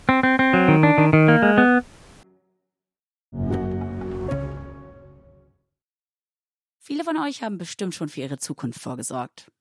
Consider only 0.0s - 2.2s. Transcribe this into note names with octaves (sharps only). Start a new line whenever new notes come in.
C4
C4
C4
F#3
D#3
D4
D#3
D#3
A#3
G#3
B3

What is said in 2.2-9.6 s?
Viele von euch haben bestimmt schon für ihre Zukunft vorgesorgt.